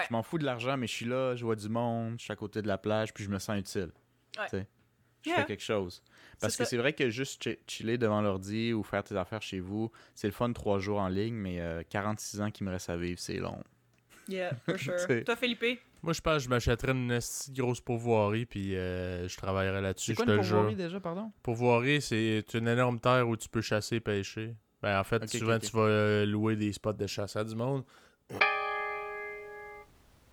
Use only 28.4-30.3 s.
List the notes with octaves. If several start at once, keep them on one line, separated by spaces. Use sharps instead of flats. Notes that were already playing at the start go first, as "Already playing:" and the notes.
G#4 D5 D#5 G5 G#5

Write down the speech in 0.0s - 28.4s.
Je m'en fous de l'argent, mais je suis là, je vois du monde, je suis à côté de la plage, puis je me sens utile. Ouais. Je Yeah. fais quelque chose. Parce que c'est vrai que juste chi- chiller devant l'ordi ou faire tes affaires chez vous, c'est le fun trois jours en ligne, mais euh, 46 ans qui me reste à vivre, c'est long. Yeah, for sure. Toi, Philippe? Moi, je pense que je m'achèterais une grosse pourvoirie, puis euh, je travaillerais là-dessus, C'est quoi une pourvoirie déjà, pardon? Pourvoirie, c'est une énorme terre où tu peux chasser et pêcher. Ben, en fait, souvent, tu vas euh, louer des spots de chasse à du monde.